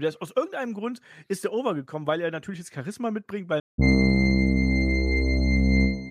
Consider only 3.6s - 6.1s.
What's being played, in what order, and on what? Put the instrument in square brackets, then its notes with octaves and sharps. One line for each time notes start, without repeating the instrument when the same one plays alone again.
[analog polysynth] C2 C7